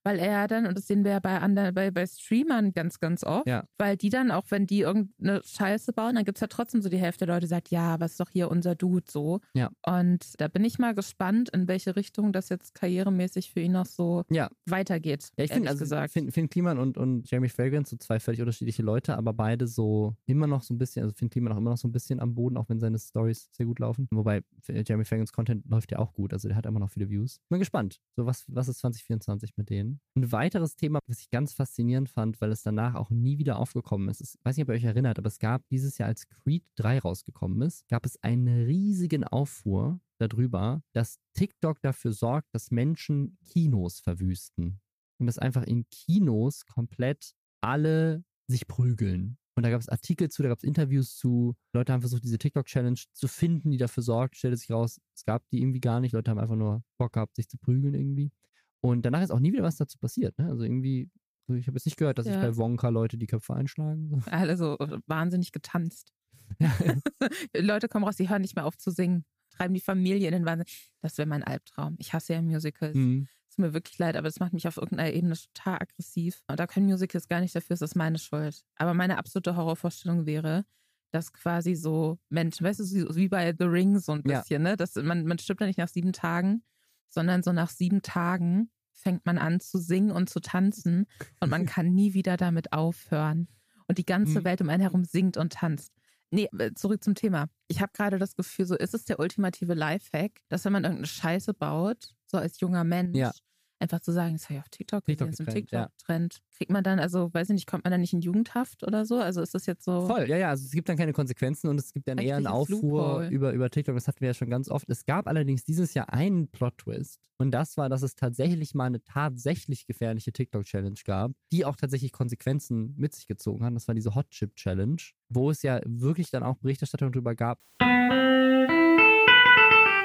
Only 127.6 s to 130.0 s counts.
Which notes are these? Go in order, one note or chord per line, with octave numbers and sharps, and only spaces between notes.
B3
C4
E4
A4
B4
B4
A4
A4
G4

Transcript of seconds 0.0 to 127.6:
Weil er dann, und das sehen wir ja bei anderen, bei, bei Streamern ganz, ganz oft, Ja. weil die dann, auch wenn die irgendeine Scheiße bauen, dann gibt's ja trotzdem so die Hälfte der Leute, die sagt, ja, aber ist doch hier unser Dude so. Ja. Und da bin ich mal gespannt, in welche Richtung das jetzt karrieremäßig für ihn noch so Ja, weitergeht. Ja, ich finde, also gesagt. Finn, Finn Kliman und, und Jeremy Fragrance, so zwei völlig unterschiedliche Leute, aber beide so immer noch so ein bisschen, also Finn Kliman auch immer noch so ein bisschen am Boden, auch wenn seine Stories sehr gut laufen. Wobei äh, Jeremy Fragrance Content läuft ja auch gut, also der hat immer noch viele Views. Bin gespannt. So, was, was ist 2024 mit denen? Ein weiteres Thema, was ich ganz faszinierend fand, weil es danach auch nie wieder aufgekommen ist. Ich weiß nicht, ob ihr euch erinnert, aber es gab dieses Jahr, als Creed 3 rausgekommen ist, gab es einen riesigen Aufruhr darüber, dass TikTok dafür sorgt, dass Menschen Kinos verwüsten und dass einfach in Kinos komplett alle sich prügeln. Und da gab es Artikel zu, da gab es Interviews zu. Leute haben versucht, diese TikTok-Challenge zu finden, die dafür sorgt. Stellte sich raus, es gab die irgendwie gar nicht. Leute haben einfach nur Bock gehabt, sich zu prügeln irgendwie. Und danach ist auch nie wieder was dazu passiert. Ne? Also irgendwie, ich habe jetzt nicht gehört, dass sich Ja. bei Wonka Leute die Köpfe einschlagen. Alle so wahnsinnig getanzt. Ja. Leute kommen raus, die hören nicht mehr auf zu singen, treiben die Familie in den Wahnsinn. Das wäre mein Albtraum. Ich hasse ja Musicals. Mhm. Es tut mir wirklich leid, aber das macht mich auf irgendeiner Ebene total aggressiv. Und da können Musicals gar nicht dafür, es ist meine Schuld. Aber meine absolute Horrorvorstellung wäre, dass quasi so Menschen, weißt du, wie bei The Ring so ein Ja. bisschen, ne? Dass man, man stirbt ja nicht nach sieben Tagen, sondern so nach sieben Tagen fängt man an zu singen und zu tanzen und man kann nie wieder damit aufhören. Und die ganze Mhm. Welt um einen herum singt und tanzt. Nee, äh, zurück zum Thema. Ich habe gerade das Gefühl, so ist es der ultimative Lifehack, dass wenn man irgendeine Scheiße baut, so als junger Mensch, Ja. Einfach zu sagen, das habe ich auf TikTok gesehen, TikTok ist im getrennt, ja. TikTok-Trend. Kriegt man dann, also weiß ich nicht, kommt man dann nicht in Jugendhaft oder so? Also ist das jetzt so. Voll, ja, ja. Also es gibt dann keine Konsequenzen und es gibt dann eher einen Aufruhr über, über TikTok. Das hatten wir ja schon ganz oft. Es gab allerdings dieses Jahr einen Plot-Twist. Und das war, dass es tatsächlich mal eine tatsächlich gefährliche TikTok-Challenge gab, die auch tatsächlich Konsequenzen mit sich gezogen hat. Das war diese Hot Chip Challenge, wo es ja wirklich dann auch Berichterstattung drüber gab.